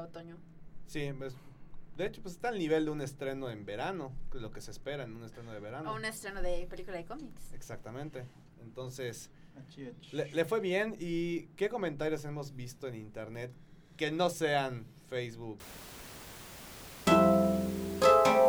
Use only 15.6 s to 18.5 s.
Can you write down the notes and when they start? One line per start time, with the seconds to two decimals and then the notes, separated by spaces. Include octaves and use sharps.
17.07 F2 G3 E4 E5
18.02 G#4 A4 C5 E5
18.25 G3 A3 C4